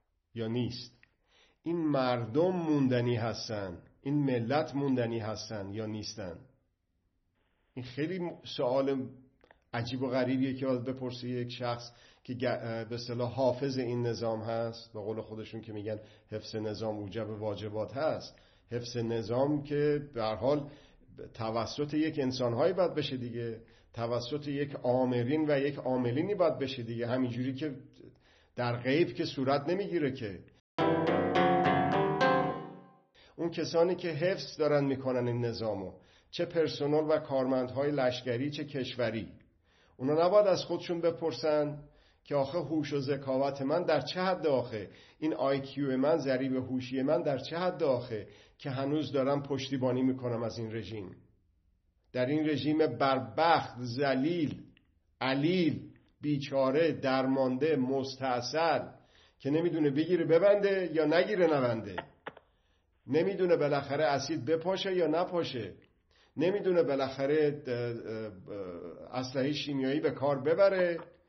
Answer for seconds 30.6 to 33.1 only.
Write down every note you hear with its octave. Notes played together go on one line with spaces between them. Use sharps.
G1 G2 D#3 E3 G3 E4
G1 F#2 D3 F3
F2 C#3 F3 F#3 F#4
G1 F2 C#3 F#3
D#2 D3 G3
D#2 C#3 F#3 C4 C5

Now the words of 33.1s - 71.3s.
اون کسانی که حفظ دارن می‌کنن این نظامو. چه پرسنل و کارمندهای لشکری چه کشوری. اونا نباید از خودشون بپرسن که آخه هوش و ذکاوت من در چه حد آخه؟ این آیکیو من ذریب هوشی من در چه حد آخه؟ که هنوز دارم پشتیبانی می‌کنم از این رژیم. در این رژیم بربخت زلیل علیل بیچاره درمانده مستاصل که نمی‌دونه بگیره ببنده یا نگیره نبنده. نمی‌دونه بالاخره اسید بپاشه یا نپاشه. نمی‌دونه بالاخره اسلحه شیمیایی به کار ببره